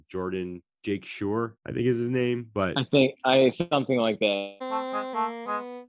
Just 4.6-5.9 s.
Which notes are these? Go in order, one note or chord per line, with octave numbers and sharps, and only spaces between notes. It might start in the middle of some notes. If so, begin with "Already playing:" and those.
Already playing: C4
A3
G#3
A3 A#3
G#3 B3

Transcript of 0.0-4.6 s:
Jordan Jake Shore, I think is his name. But I think I something like that.